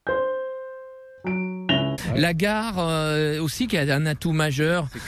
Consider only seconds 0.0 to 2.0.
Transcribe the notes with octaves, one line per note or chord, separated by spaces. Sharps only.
C5 G6
F#3 D7
C#2 C#4 E4 A#6 F7 G7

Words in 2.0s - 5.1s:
La gare aussi qui a un atout majeur